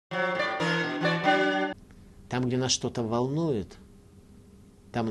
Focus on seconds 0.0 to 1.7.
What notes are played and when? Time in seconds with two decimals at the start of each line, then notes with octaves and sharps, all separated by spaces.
0.11 F3 F#3
0.35 A2 D5
0.60 E3 D4 A#4
0.84 B2
1.01 E3 F#4 D5
1.24 F#3 D4